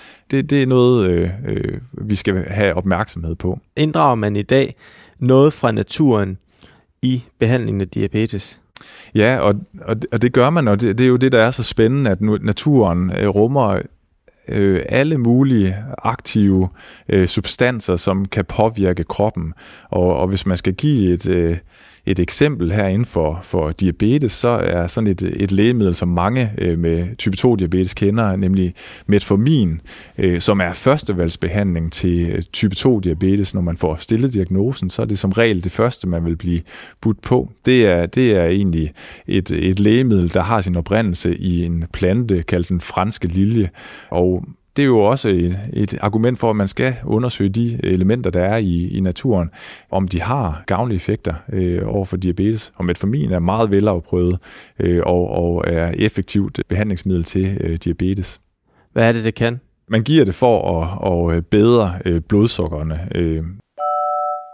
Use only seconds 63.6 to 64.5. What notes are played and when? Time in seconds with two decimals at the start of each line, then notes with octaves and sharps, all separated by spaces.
63.78 D5 F#5 E6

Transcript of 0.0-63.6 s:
Det, det er noget, øh, øh, vi skal have opmærksomhed på. Inddrager man i dag noget fra naturen i behandlingen af diabetes? Ja, og, og, og det gør man, og det, det er jo det, der er så spændende, at naturen øh, rummer øh, alle mulige aktive øh, substanser, som kan påvirke kroppen. Og, og hvis man skal give et, øh, et eksempel herinde for, for diabetes, så er sådan et, et lægemiddel, som mange øh, med type 2-diabetes kender, nemlig metformin, øh, som er førstevalgsbehandling til øh, type 2-diabetes. Når man får stillet diagnosen, så er det som regel det første, man vil blive budt på. Det er, det er egentlig et, et lægemiddel, der har sin oprindelse i en plante kaldt den franske lilje, og det er jo også et, et argument for, at man skal undersøge de elementer, der er i, i naturen, om de har gavnlige effekter øh, over for diabetes. Og metformin er meget velafprøvet øh, og, og er effektivt behandlingsmiddel til øh, diabetes. Hvad er det, det kan? Man giver det for at, at bedre øh, blodsukkerne.